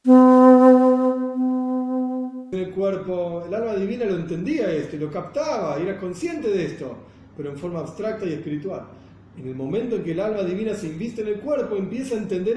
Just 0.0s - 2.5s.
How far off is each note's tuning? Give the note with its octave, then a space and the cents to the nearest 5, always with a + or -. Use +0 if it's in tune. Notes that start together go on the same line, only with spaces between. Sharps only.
C4 -45
C4 -45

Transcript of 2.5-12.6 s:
en el cuerpo, el alma divina lo entendía esto, lo captaba, y era consciente de esto, pero en forma abstracta y espiritual. En el momento en que el alma divina se inviste en el cuerpo, empieza a entender